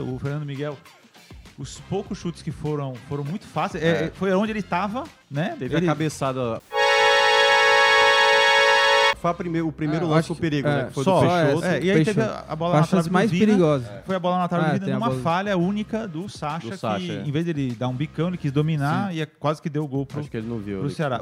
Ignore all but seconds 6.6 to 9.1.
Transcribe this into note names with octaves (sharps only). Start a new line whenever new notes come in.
A4 B4 C#5 G#5 A#5 C#6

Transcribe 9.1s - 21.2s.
Foi a primeiro, o primeiro É, lance do que- perigo, é, né? Que foi Só, do essa. Peixoto. É, e aí teve Fechou. a, bola a na trave mais Vina. perigosa. Foi a bola na trave do Vina numa bola- falha única do Sacha, Do que Sacha, é. em vez dele dar um bicão, ele quis dominar e é quase que deu o gol pro, Acho que ele não viu. pro. Ceará.